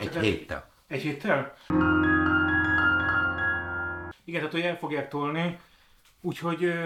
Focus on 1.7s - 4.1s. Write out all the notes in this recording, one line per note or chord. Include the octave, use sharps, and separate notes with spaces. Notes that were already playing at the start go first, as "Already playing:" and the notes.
Already playing: F2 D#3 D#6
F6
G#6
F6
G#6
G#6
F6
G#6
F6
G#6